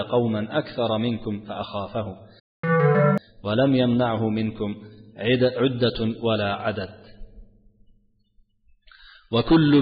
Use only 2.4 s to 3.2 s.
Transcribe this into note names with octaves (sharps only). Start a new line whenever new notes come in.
E3
D3
G3